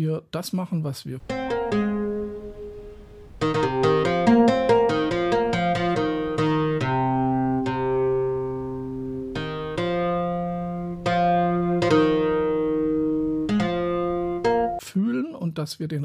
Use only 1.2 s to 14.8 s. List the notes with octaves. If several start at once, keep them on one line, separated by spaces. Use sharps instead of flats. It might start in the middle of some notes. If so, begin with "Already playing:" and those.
C4
A#3
G#3
D#3
D#3
C3
D#3
F3
A#3
C4
A#3
D#3
F3
A#3
F3
F3
D#3
D#3
C3
C3
D#3
F3
F3
F3
D#3
G#3
F3
A#3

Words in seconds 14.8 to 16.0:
fühlen und dass wir den